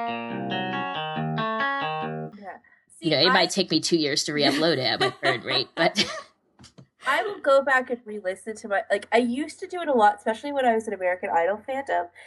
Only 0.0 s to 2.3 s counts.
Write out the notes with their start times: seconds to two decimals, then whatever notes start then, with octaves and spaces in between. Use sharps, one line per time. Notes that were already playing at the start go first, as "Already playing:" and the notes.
Already playing: A#3
0.08 A#2
0.30 C2
0.51 F#3
0.73 C#4
0.95 D#3
1.16 D#2
1.38 A3
1.60 C#4
1.81 D#3
2.02 D#2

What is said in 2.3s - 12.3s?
Yeah. See, you know, it I, might take me two years to re-upload it at my current rate, but I will go back and re-listen to my like I used to do it a lot, especially when I was an American Idol fandom,